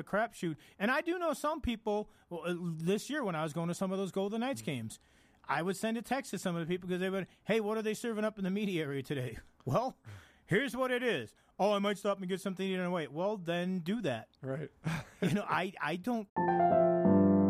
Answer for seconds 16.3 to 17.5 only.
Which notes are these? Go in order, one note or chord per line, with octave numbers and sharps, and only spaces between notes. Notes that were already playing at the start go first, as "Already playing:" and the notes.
F3 A5
G5
F5
F3 E5 G5
G2